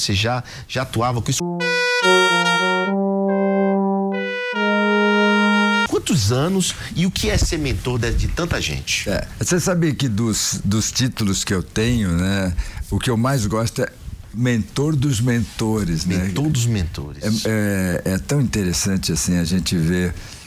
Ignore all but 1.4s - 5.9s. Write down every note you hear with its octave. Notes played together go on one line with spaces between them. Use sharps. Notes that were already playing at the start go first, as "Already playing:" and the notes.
Already playing: F3
B4
F#3 A#4
F3
A#4
F#3
G3
C5
B4
G#3 A#4